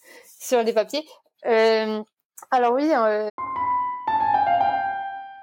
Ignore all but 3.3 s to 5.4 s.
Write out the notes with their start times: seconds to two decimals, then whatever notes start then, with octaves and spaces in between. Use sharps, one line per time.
3.38 C6
3.56 B5
4.07 A5
4.20 G#5
4.34 G5
4.47 F5
4.61 G5